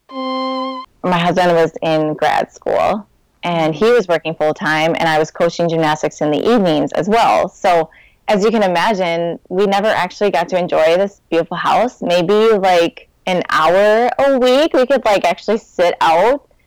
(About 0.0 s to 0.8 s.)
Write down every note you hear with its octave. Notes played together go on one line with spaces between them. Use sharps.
C4 C6